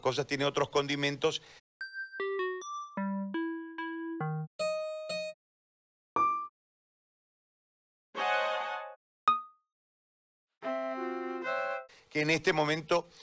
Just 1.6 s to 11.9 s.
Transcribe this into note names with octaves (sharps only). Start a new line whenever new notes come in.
G6
G4
F#4
D6
G3
E4
E4
D#3
D#5
D#5
D6
C5 C#5 D#5 F#5 G#5 A5
D#6
C4 E5
F4 F#4
C5 C#5 E5 G5 F#6